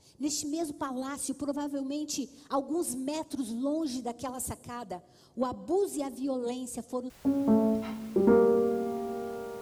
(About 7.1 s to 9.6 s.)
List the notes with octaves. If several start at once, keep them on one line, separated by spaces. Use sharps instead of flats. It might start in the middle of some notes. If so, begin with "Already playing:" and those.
C#4
A3
G3
A#3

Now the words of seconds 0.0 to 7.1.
Neste mesmo palácio, provavelmente alguns metros longe daquela sacada, o abuso e a violência foram